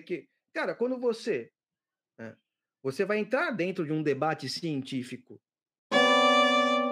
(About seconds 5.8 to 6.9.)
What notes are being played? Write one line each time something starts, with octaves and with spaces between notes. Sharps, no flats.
B3 C4 C#5 D5